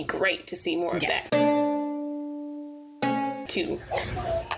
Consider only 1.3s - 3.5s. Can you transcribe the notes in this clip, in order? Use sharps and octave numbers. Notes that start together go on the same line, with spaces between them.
D4
C#4